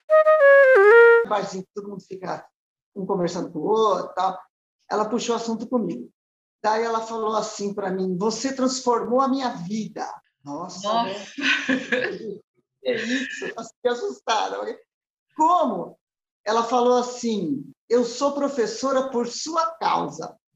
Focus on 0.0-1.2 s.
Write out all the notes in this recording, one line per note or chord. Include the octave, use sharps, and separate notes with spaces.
D#5
D#5
D#5
C#5
C5
G4
G#4
A#4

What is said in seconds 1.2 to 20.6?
barzinho que todo mundo fica um conversando com o outro tal? Ela puxou assunto comigo. Daí ela falou assim para mim: Você transformou a minha vida. Nossa, Nossa. Né? É isso? Eu fiquei assustada. Como? Ela falou assim: Eu sou professora por sua causa.